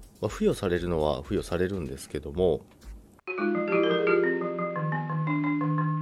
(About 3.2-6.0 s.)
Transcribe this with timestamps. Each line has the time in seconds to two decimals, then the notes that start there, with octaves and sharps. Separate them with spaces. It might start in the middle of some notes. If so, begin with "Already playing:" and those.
3.27 F#4
3.38 G#3 D#4 F4
3.55 F3
3.68 G4
3.72 F3 E4 F#4
3.83 A#4
3.90 F3 A4
3.98 G#4
4.07 F3 F4 G4
4.24 C4
4.41 F3
4.58 F3
4.76 D#3
4.92 B3
5.09 D#3
5.27 D4
5.44 D4
5.61 D#3
5.78 D#3